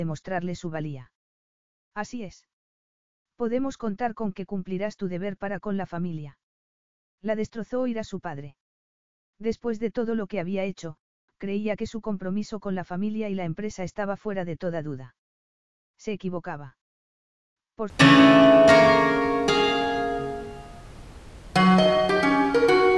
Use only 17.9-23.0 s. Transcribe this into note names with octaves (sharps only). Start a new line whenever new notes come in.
C#3 E3 A3 D4
A#3 A#4 C#5
G#4 F5
F#3
D#5
G4
C#4
A#4
F#4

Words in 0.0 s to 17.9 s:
demostrarle su valía. Así es. Podemos contar con que cumplirás tu deber para con la familia. La destrozó oír a su padre. Después de todo lo que había hecho, creía que su compromiso con la familia y la empresa estaba fuera de toda duda. Se equivocaba. Por